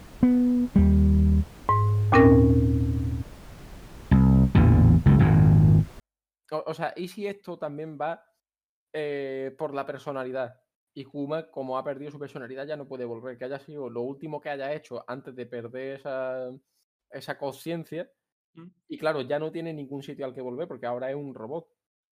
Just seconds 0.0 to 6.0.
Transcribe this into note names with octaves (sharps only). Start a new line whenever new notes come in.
B3
D#2 G3
G#2
D#2 A#2 C4 C#4 A#4
C2
A1 E2 A#2 D3
F#1 C#2 A2
G#1 F2 A#2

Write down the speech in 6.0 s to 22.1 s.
O, o sea, ¿y si esto también va eh, por la personalidad? Y Kuma, como ha perdido su personalidad, ya no puede volver. Que haya sido lo último que haya hecho antes de perder esa, esa conciencia. Mm. Y claro, ya no tiene ningún sitio al que volver porque ahora es un robot.